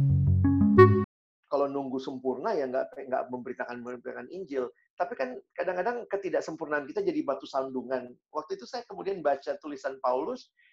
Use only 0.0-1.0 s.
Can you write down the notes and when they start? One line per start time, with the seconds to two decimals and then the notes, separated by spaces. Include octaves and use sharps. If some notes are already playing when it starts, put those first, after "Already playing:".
Already playing: C#3
0.10 F#2
0.27 F#2
0.44 C#4
0.61 G#3
0.78 G#2 F#4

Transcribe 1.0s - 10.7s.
kalau nunggu sempurna ya nggak nggak memberitakan memberitakan Injil. Tapi kan kadang-kadang ketidaksempurnaan kita jadi batu sandungan. Waktu itu saya kemudian baca tulisan Paulus